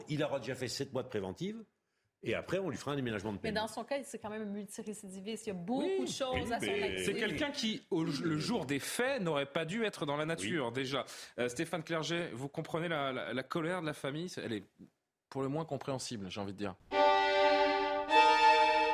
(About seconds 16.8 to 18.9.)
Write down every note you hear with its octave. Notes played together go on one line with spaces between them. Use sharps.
D4 G4
D#4 A#4 A5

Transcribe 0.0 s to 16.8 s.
Il aura déjà fait sept mois de préventive. Et après, on lui fera un déménagement de peine. Mais dans son cas, c'est quand même un multirécidiviste. Il y a beaucoup de choses à son actif. C'est quelqu'un qui, au, le jour des faits, n'aurait pas dû être dans la nature, déjà. Euh, Stéphane Clerget, vous comprenez la, la, colère de la famille? Elle est pour le moins compréhensible, j'ai envie de dire.